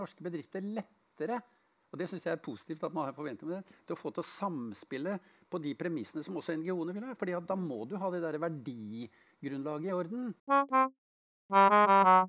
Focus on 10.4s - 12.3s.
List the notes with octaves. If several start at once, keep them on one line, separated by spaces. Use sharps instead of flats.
C#4
C4
G3
G#3
G3
F#3